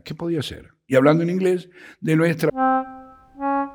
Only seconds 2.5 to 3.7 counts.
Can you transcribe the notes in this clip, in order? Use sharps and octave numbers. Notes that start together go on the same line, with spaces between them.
C4
C#4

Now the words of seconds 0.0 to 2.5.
¿Qué podía hacer? Y hablando en inglés de nuestra